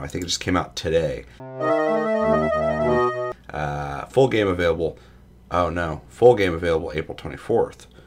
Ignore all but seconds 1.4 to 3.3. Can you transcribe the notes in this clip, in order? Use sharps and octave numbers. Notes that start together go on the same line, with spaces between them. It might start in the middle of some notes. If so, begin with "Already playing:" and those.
Already playing: C3
D#3 D#5
E5
D#5
A3 E5
D#5
E5
D#5
D#2 E5
D#5
E5
D#2 D#5
E5
D#5
B2 E5
D#5
B2